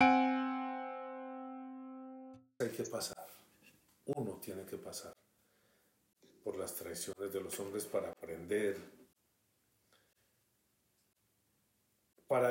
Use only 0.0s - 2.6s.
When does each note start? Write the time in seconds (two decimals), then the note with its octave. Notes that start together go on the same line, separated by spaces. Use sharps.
0.01 C4 F#5 G#5 D7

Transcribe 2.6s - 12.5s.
hay que pasar. Uno tiene que pasar por las traiciones de los hombres para aprender, para